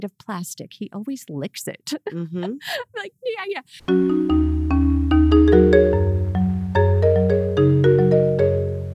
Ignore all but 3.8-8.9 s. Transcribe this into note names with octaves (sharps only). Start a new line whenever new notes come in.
F#3 C#4 F#4
D#4
D#2 D#4
D#2 C#4
D#2 D#4
D#4 G#4
G#4
F#3 F#4 A#4
G#4 C#5
F#2
F#3
F#2 G#4 C#5
A#4 D#5
F#3
G#4 C#5
C#3 D#4 G#4
F#4 A#4
F#3
A#4 D#5
F#2 G#4 C#5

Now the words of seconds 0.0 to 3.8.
of plastic, he always licks it? Mhm. like, yeah, yeah,